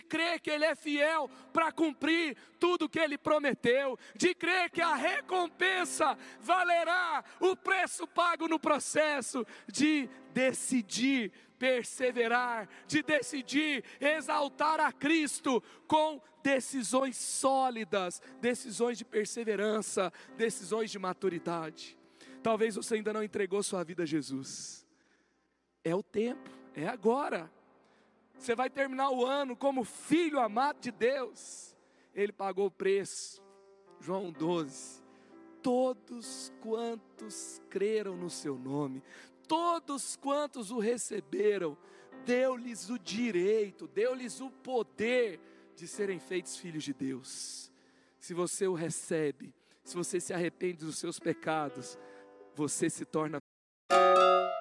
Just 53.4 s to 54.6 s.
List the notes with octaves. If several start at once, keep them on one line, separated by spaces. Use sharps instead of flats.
F#3 F4 G4 C#5 D#6
E5 F5